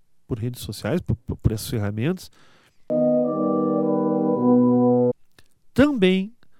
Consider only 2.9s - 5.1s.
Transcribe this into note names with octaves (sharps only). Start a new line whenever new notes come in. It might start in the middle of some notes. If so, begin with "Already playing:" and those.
Already playing: D#3 B3 D#5
D#3 G3 B3 D5
B4
B2 B3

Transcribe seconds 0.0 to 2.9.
por redes sociais, por, por essas ferramentas,